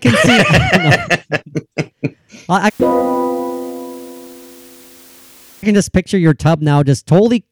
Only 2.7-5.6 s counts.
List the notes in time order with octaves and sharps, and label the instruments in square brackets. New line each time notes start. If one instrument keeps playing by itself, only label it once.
[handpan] C4 F4 B4 D#5